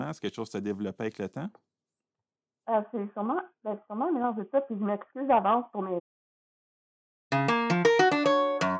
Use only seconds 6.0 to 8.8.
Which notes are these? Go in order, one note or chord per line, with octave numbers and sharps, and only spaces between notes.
C#3
A#3
F3
A#4
F#4
D4
C#5
F#2